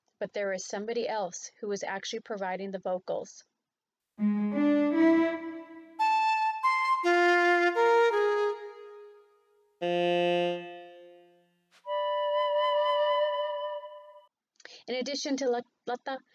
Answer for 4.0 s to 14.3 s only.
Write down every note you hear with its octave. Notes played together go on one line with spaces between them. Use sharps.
G#3
D4
E4
A5
C6
F4
A#4
G#4
F3
D5 B5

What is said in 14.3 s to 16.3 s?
In addition to Lata,